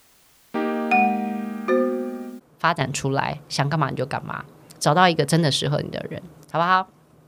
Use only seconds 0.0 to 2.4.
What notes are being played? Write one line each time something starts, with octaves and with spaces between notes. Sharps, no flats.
A#3 D#4 G4
G#3 F#5
B3 F#4 C5